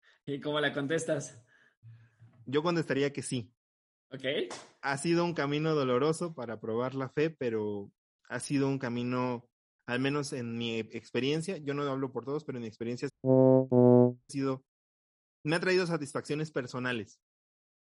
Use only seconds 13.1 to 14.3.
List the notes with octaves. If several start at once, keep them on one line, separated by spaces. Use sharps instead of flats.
C3
B2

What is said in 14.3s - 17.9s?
sido, me ha traído satisfacciones personales.